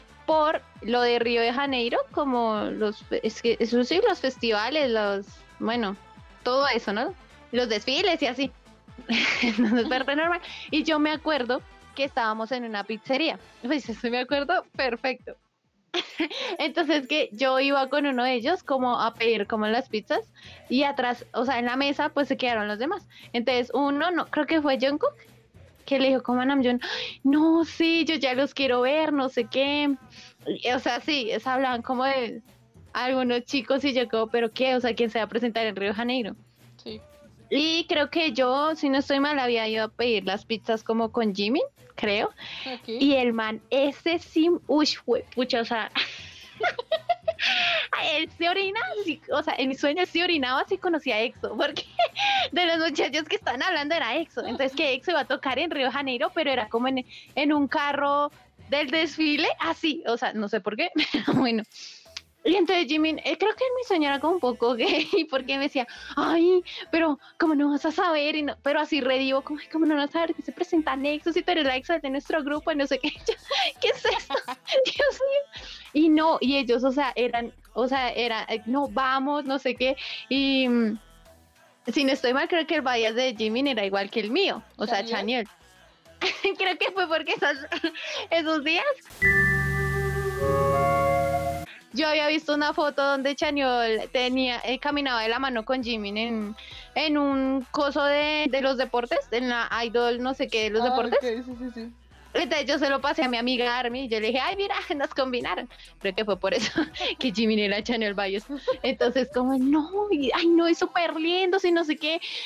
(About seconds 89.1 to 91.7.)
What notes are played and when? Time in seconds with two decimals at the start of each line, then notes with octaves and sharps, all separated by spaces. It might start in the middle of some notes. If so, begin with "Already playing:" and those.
89.22 C#2 F#2 G4 A6 B6
90.40 E2 A#2 D#3 G#4 C#5
90.72 F5